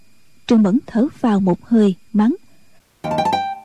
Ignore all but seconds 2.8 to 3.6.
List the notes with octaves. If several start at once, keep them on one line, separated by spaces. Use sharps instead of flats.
D#2 G5
A5
G5
A5
G5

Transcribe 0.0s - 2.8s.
Trương mẫn thở vào một hơi mắng.